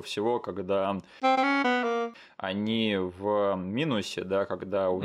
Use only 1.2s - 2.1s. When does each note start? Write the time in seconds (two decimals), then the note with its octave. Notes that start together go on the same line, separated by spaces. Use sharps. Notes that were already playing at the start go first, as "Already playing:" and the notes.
1.23 C4
1.37 C4
1.43 C#4
1.64 B3
1.84 A#3